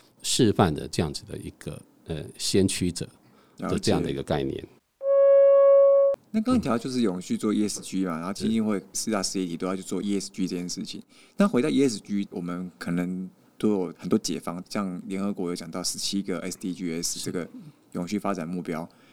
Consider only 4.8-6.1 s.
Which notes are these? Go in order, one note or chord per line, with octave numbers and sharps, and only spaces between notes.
C#5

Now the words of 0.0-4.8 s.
示范的这样子的一个呃先驱者了的这样的一个概念。